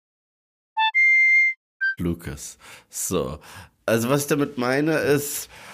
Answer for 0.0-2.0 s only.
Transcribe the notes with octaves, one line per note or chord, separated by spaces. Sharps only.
A5
C7
G6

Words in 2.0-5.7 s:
Lucas. So. Also was ich damit meine ist,